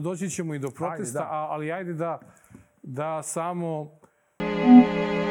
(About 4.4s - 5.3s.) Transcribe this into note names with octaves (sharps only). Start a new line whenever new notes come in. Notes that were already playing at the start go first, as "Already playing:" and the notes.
Already playing: F3 G#3 D4 G#4
B3